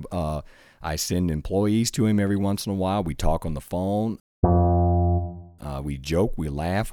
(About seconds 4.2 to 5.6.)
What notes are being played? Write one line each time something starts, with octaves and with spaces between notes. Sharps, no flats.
F2